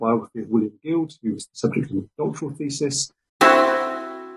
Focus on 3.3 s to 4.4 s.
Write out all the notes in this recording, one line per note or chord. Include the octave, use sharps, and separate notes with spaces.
C4 E4 F#4